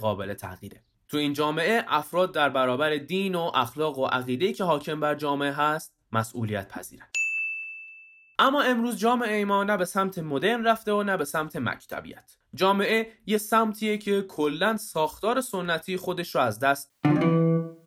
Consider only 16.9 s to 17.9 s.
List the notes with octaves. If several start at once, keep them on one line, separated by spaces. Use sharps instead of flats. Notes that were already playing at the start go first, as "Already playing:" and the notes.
D3
F3
F2
E3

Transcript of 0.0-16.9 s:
قابل تغییره. تو این جامعه افراد در برابر دین و اخلاق و عقیده که حاکم بر جامعه هست مسئولیت پذیرند اما امروز جامعه ما نه به سمت مدرن رفته و نه به سمت مکتبیت. جامعه یه سمتیه که کلا ساختار سنتی خودش رو از دست